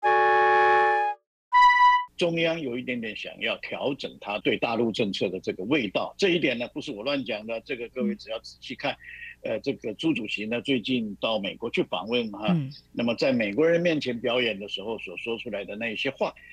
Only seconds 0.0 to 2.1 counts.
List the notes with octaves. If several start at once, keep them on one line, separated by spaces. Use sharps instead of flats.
F#4 A4 D5 G#5
B5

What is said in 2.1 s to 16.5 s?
中央有一点点想要调整他对大陆政策的这个味道，这一点呢不是我乱讲的，这个各位只要仔细看，呃，这个朱主席呢最近到美国去访问哈，那么在美国人面前表演的时候所说出来的那些话，